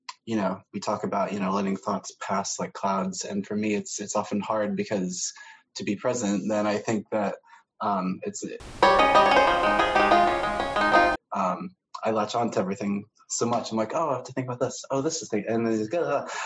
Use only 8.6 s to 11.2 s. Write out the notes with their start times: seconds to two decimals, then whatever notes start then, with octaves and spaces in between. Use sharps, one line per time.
8.82 G3 C#5
8.99 C#4 D#5
9.15 G3 D#5
9.26 C#5
9.31 C#4
9.36 C5
9.47 F3
9.63 G#3 D#4
9.79 F3 G#4
9.95 G#3 D#4 G4
10.11 G#3 F4
10.27 C#4
10.43 G#3
10.60 C#4
10.76 G#3
10.81 D#4
10.92 C4 D#4 F4